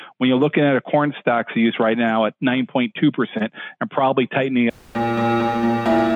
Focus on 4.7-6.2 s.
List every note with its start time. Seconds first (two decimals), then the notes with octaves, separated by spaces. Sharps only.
4.95 A#2
5.17 A#2
5.40 A#2
5.63 A#2
5.85 A#2 E4